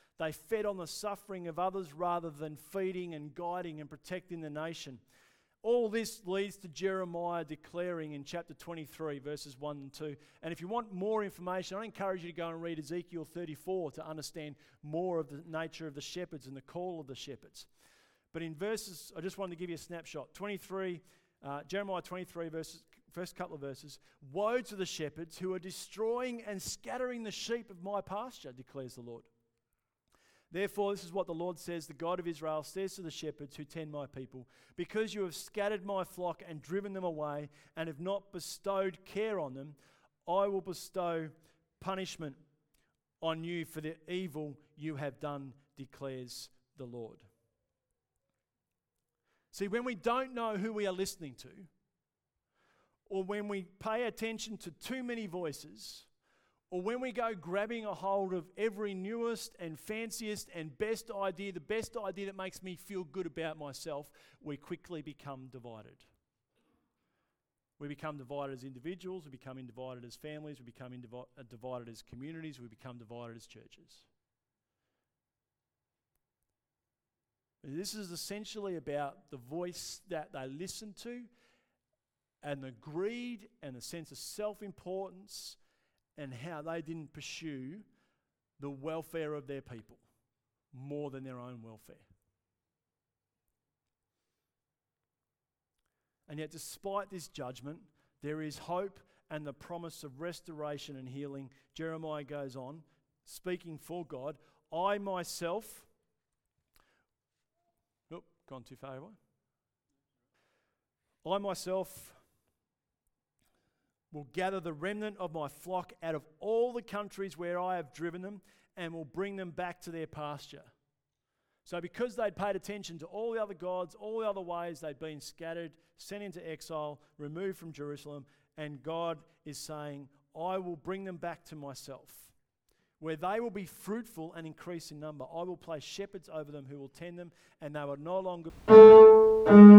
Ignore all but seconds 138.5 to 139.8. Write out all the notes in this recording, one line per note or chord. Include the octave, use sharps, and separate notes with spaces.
A3
G#3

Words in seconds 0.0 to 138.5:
They fed on the suffering of others rather than feeding and guiding and protecting the nation. All this leads to Jeremiah declaring in chapter 23, verses 1 and 2. And if you want more information, I encourage you to go and read Ezekiel 34 to understand more of the nature of the shepherds and the call of the shepherds. But in verses, I just wanted to give you a snapshot 23, uh, Jeremiah 23, verses, first couple of verses. Woe to the shepherds who are destroying and scattering the sheep of my pasture, declares the Lord. Therefore, this is what the Lord says the God of Israel says to the shepherds who tend my people Because you have scattered my flock and driven them away, and have not bestowed care on them, I will bestow punishment on you for the evil you have done, declares the Lord. See, when we don't know who we are listening to, or when we pay attention to too many voices, or when we go grabbing a hold of every newest and fanciest and best idea, the best idea that makes me feel good about myself, we quickly become divided. We become divided as individuals, we become divided as families, we become uh, divided as communities, we become divided as churches. This is essentially about the voice that they listen to and the greed and the sense of self importance and how they didn't pursue the welfare of their people more than their own welfare. And yet, despite this judgment, there is hope and the promise of restoration and healing. Jeremiah goes on, speaking for God I myself Gone too far, I? I myself will gather the remnant of my flock out of all the countries where I have driven them and will bring them back to their pasture. So, because they'd paid attention to all the other gods, all the other ways they'd been scattered, sent into exile, removed from Jerusalem, and God is saying, I will bring them back to myself where they will be fruitful and increase in number. I will place shepherds over them who will tend them, and they will no longer